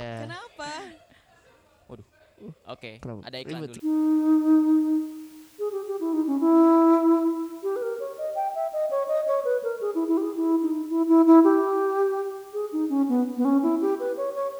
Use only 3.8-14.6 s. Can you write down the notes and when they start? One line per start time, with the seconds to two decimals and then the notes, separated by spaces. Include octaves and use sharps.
3.83 D#4
5.59 G#4
5.72 G4
5.87 G4
6.00 E4
6.13 D#4
6.27 C#4
6.40 E4
7.63 G4
7.76 B4
7.82 A#4
8.00 C#5
8.18 D#5
8.35 G5
8.55 E5
8.73 D#5
8.90 C#5
9.08 D#5
9.27 C#5
9.45 B4
9.63 A#4
9.81 G#4
9.95 E4
10.08 E4
10.17 G4
10.22 G#4
10.36 E4
10.62 D#4
10.90 E4
11.09 E4
11.27 E4
11.44 G4
12.53 G#4
12.72 D#4
12.89 C#4
13.08 B3
13.37 B3
13.45 C#4
13.63 E4
13.81 G4
14.00 B4
14.17 C#5
14.35 C#5